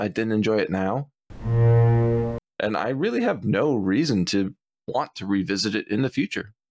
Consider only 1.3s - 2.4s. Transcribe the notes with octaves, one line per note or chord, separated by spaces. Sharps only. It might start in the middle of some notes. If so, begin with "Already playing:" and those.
A#2